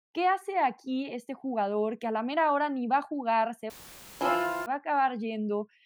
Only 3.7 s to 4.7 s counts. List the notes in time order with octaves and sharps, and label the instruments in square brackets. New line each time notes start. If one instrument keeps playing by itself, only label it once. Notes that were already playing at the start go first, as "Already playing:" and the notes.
[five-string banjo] E3 F3 E4 [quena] F4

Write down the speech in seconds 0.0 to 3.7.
¿qué hace aquí este jugador que a la mera hora ni va a jugar, se